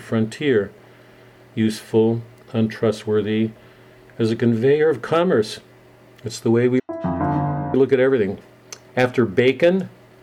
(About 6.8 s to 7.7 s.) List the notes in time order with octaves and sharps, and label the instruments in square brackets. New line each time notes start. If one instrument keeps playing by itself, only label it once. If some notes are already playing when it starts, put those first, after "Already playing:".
[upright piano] E4
F2
G1
G1